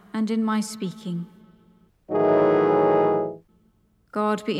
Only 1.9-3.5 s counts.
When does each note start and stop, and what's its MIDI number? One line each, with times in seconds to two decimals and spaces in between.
2.11 3.34 45
2.11 3.34 51
2.11 3.34 52
2.11 3.34 54
2.11 3.34 63
2.11 3.34 68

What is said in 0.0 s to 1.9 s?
and in my speaking.